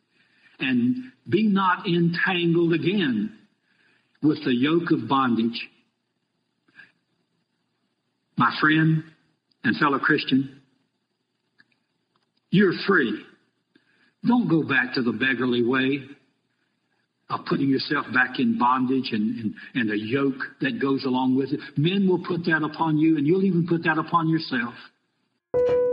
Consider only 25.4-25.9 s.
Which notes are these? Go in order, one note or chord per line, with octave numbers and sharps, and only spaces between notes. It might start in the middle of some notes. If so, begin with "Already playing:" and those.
B4
B4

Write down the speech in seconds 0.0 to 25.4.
And be not entangled again with the yoke of bondage. My friend and fellow Christian, you're free. Don't go back to the beggarly way putting yourself back in bondage and, and, and a yoke that goes along with it. Men will put that upon you and you'll even put that upon yourself.